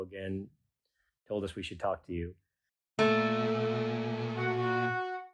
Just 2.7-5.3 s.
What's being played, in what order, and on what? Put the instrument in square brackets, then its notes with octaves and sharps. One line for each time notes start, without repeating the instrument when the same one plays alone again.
[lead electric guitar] A#2 [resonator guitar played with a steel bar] A3
[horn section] F#4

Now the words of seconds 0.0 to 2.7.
again told us we should talk to you.